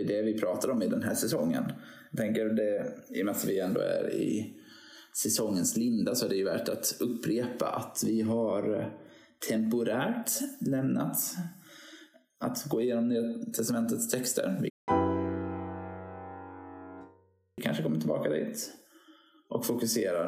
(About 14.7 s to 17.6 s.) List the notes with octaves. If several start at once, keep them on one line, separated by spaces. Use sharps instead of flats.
F#2 E4 G4 B4 G5 B5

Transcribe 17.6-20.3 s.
kanske kommer tillbaka dit. Och fokuserar